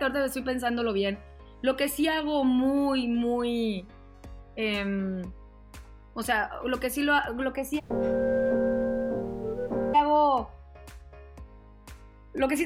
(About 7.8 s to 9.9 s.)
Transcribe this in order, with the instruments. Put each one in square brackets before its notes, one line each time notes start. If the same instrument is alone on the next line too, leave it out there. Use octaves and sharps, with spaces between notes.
[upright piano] A#2 G3 A#3 [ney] C5
[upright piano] A#2 G3 A#3
A#2 G3 A#3
[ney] A4
B4
[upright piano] A#2 G3 A#3 [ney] C5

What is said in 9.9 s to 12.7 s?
hago. Lo que sí